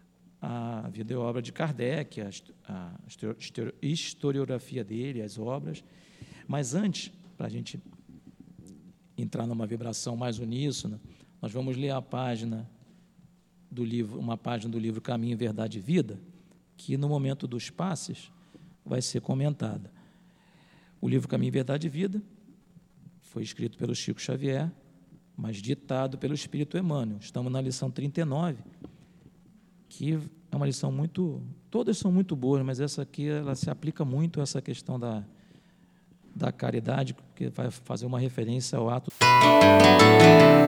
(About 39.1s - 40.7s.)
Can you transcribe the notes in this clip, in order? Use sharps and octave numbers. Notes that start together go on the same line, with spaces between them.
B2 B4
A3 D4
G2
F#3 B3
A2 A4
E3 B3 D4
C3